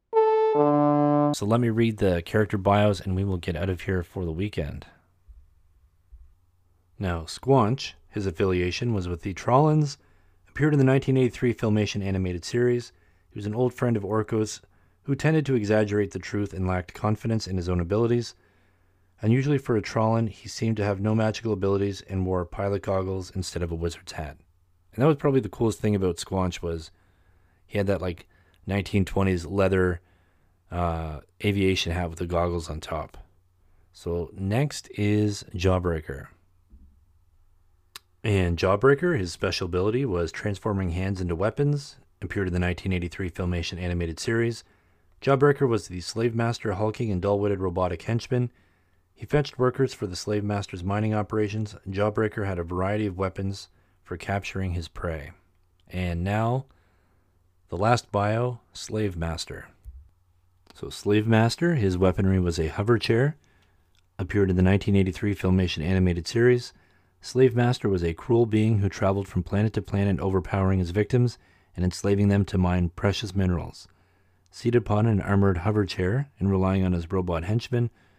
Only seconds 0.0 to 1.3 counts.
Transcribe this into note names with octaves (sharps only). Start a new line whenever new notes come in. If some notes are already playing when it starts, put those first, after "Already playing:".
A4
D3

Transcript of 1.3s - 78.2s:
So let me read the character bios and we will get out of here for the weekend. Now, Squanch, his affiliation was with the Trollans, appeared in the 1983 Filmation animated series. He was an old friend of Orko's who tended to exaggerate the truth and lacked confidence in his own abilities. Unusually for a Trollan, he seemed to have no magical abilities and wore pilot goggles instead of a wizard's hat. And that was probably the coolest thing about Squanch was he had that like 1920s leather uh, aviation hat with the goggles on top. So next is Jawbreaker. And Jawbreaker, his special ability was transforming hands into weapons, appeared in the 1983 Filmation animated series. Jawbreaker was the slave master hulking and dull-witted robotic henchman. He fetched workers for the slave master's mining operations. Jawbreaker had a variety of weapons for capturing his prey. And now, the last bio, Slave Master. So, Slave Master, his weaponry was a hover chair, appeared in the 1983 Filmation animated series. Slave Master was a cruel being who traveled from planet to planet, overpowering his victims and enslaving them to mine precious minerals. Seated upon an armored hover chair and relying on his robot henchman,